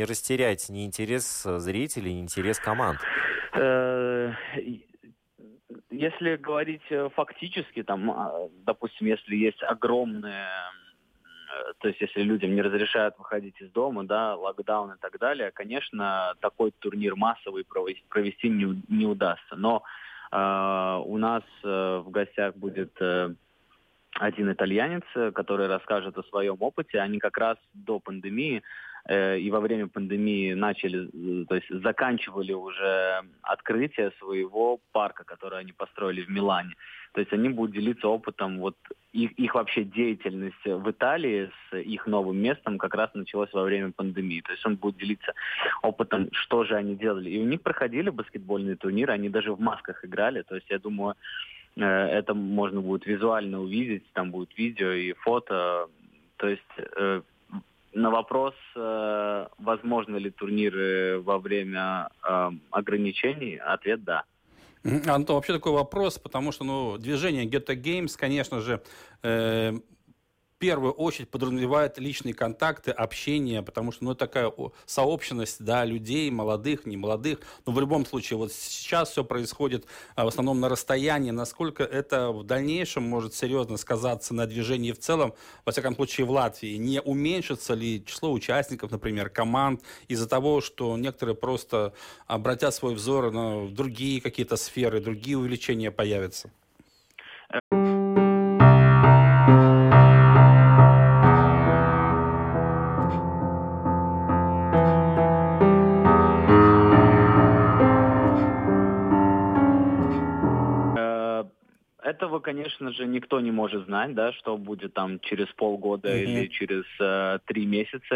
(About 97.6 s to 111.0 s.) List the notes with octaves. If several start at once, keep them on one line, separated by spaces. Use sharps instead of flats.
G3
G3
C2
C2
C3
C2
C2
C2
E2
E3
E2
E3
F2
F2
F2
F2
E3
E3
G3
E2
G#2
A#1
A#1
C4
G2
G3
G2
C#4
E2
E1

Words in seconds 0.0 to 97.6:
растерять ни интерес зрителей, ни интерес команд? Э, если говорить э, фактически, там, а, допустим, если есть огромная Э, то есть если людям не разрешают выходить из дома, да, локдаун и так далее, конечно, такой турнир массовый провести не, не удастся. Но э, у нас э, в гостях будет э, один итальянец, который расскажет о своем опыте. Они как раз до пандемии Э, и во время пандемии начали, э, то есть заканчивали уже открытие своего парка, который они построили в Милане. То есть они будут делиться опытом, вот их, их вообще деятельность в Италии с их новым местом как раз началась во время пандемии. То есть он будет делиться опытом, что же они делали. И у них проходили баскетбольные турниры, они даже в масках играли. То есть я думаю, э, это можно будет визуально увидеть, там будет видео и фото. То есть на вопрос, э, возможно ли турниры во время э, ограничений, ответ да. Антон, вообще такой вопрос, потому что ну, движение Ghetto Games, конечно же, э, первую очередь подразумевает личные контакты, общение, потому что, ну, такая сообщенность, да, людей, молодых, не молодых. Но в любом случае, вот сейчас все происходит а, в основном на расстоянии. Насколько это в дальнейшем может серьезно сказаться на движении в целом, во всяком случае, в Латвии? Не уменьшится ли число участников, например, команд из-за того, что некоторые просто обратят свой взор на другие какие-то сферы, другие увеличения появятся?